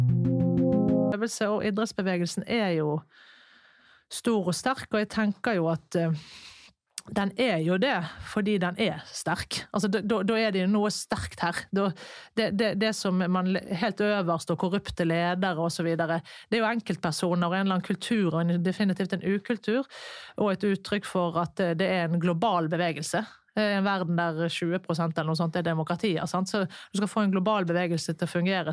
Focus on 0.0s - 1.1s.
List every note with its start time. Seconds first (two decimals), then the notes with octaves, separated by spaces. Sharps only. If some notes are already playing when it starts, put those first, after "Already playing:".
Already playing: B2
0.09 F3
0.25 C4
0.40 F3
0.57 C4
0.72 G#3
0.88 C4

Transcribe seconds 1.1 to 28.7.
øvelse, og idrettsbevegelsen er jo stor og sterk, og jeg tenker jo at eh, den er jo det fordi den er sterk. Altså, da, er det jo noe sterkt her. Da, det, det, det, som man helt øverst, og korrupte ledere osv. Det er jo enkeltpersoner og en eller annen kultur, og definitivt en ukultur. Og et uttrykk for at det er en global bevegelse. En verden der 20% eller noe sånt er demokratier. Sant? Så du skal få en global bevegelse til å fungere,